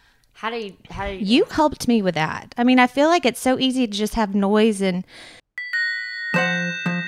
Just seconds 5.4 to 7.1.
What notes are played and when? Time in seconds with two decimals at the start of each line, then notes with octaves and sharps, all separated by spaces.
5.58 B6
5.73 F#6 A#6
6.34 F3 C5 F#5 G6 E7
6.86 F3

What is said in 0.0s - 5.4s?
How do you? How do you? You helped me with that. I mean, I feel like it's so easy to just have noise and